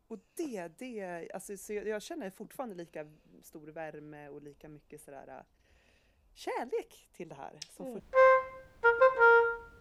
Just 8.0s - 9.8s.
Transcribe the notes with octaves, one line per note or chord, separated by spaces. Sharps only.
C5
A#4
C5
A#4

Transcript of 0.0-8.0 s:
Och det, det, alltså så jag, jag känner fortfarande lika stor värme och lika mycket sådär äh, kärlek till det här som mm.